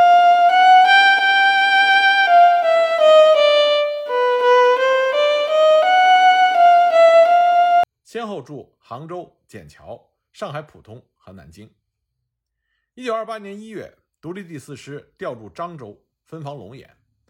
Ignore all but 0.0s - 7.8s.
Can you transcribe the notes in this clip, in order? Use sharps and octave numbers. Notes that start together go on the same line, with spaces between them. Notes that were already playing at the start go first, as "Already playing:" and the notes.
Already playing: F5
F#5
G5
G5
F5
E5
D#5
D5
B4
B4
C5
D5
D#5
F#5
F5
E5
F5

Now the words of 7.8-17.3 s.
先后驻杭州、笕桥、上海浦东和南京。一九二八年一月，独立第四师调驻漳州，分防龙岩，